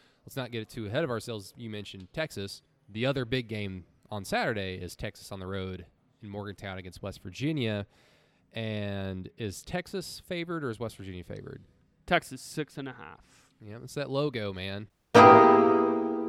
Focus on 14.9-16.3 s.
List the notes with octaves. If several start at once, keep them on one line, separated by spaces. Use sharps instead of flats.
A#3 B3 E4 G4 G#4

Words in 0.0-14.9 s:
let's not get it too ahead of ourselves. You mentioned Texas. The other big game on Saturday is Texas on the road in Morgantown against West Virginia. And is Texas favored or is West Virginia favored? Texas six and a half. Yeah, it's that logo, man.